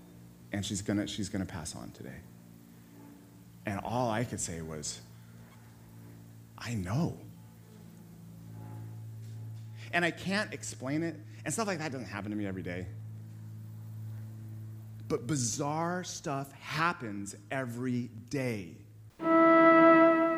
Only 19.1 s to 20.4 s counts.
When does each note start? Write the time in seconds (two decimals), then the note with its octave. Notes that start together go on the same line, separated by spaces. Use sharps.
19.24 E4 E5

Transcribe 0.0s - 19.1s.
and she's gonna, she's gonna pass on today. And all I could say was, I know. And I can't explain it, and stuff like that doesn't happen to me every day. But bizarre stuff happens every day